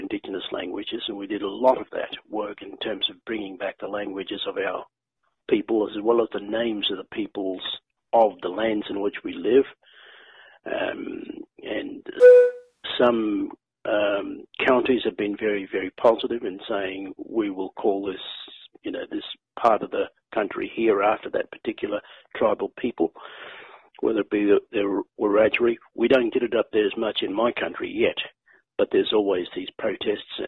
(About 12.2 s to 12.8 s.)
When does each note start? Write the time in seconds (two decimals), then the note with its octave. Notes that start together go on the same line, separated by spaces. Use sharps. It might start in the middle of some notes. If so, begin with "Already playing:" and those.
12.21 B4